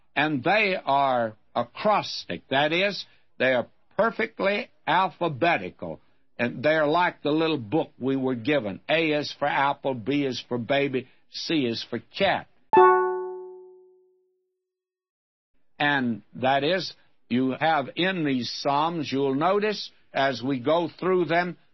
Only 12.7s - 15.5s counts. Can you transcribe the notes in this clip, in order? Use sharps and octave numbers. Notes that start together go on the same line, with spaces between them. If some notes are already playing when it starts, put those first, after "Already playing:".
F#4 A5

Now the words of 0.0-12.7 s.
and they are acrostic. That is, they are perfectly alphabetical. And they're like the little book we were given. A is for apple, B is for baby, C is for cat.